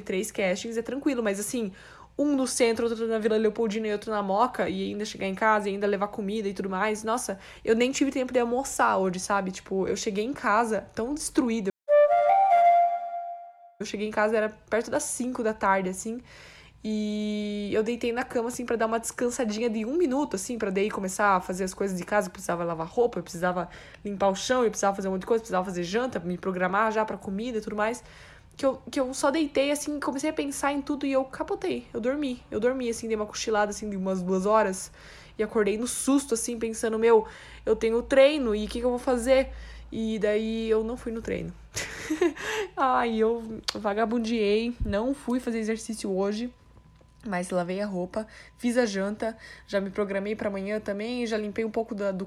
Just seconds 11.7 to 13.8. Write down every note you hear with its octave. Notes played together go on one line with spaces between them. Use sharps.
D5
F5
G5
F5
F5